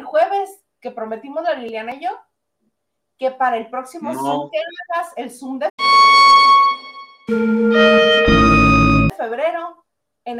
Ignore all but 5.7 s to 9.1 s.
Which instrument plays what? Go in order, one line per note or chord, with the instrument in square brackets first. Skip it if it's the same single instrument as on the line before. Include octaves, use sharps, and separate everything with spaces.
[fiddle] C#6
[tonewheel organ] A3 [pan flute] A#4
[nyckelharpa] D#5
[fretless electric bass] A1 A2 [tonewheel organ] D#3 C#4 [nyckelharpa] D#6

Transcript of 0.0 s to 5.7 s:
jueves que prometimos la Liliana y yo? Que para el próximo Zoom que hagas, el Zoom de